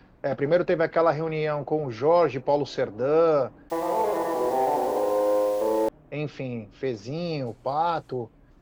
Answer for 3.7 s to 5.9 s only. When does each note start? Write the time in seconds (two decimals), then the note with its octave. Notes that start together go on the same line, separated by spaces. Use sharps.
3.71 E3
3.82 F3
3.93 A3
4.03 G#3
4.13 E3
4.24 E3
4.35 B2
4.51 C3
4.66 D3
4.77 B2
4.87 G#2
5.61 A2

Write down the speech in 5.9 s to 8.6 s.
enfim, Fezinho, Pato,